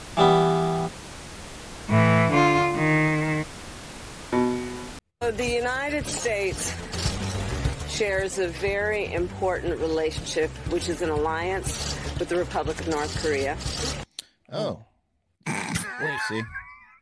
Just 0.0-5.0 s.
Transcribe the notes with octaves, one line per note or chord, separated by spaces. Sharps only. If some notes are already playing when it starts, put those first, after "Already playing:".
E3 G3 B3
A2 E3
D3 F4
D#3
B2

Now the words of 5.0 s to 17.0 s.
The United States shares a very important relationship, which is an alliance with the Republic of North Korea. Oh. Wait, see.